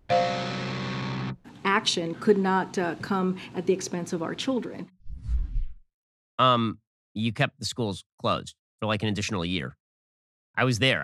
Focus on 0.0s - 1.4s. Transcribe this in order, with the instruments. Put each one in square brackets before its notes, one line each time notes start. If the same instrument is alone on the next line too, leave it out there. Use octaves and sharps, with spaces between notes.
[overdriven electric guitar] C2 F#3 [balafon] C5 D5 F5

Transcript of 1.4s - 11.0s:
action could not uh, come at the expense of our children um, you kept the schools closed for like an additional year. I was there.